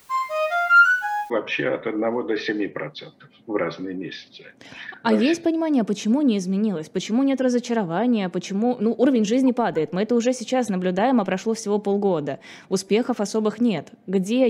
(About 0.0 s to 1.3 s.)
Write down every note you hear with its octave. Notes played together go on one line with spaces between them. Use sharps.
C6
D#5
F5
F6
F#6
G#5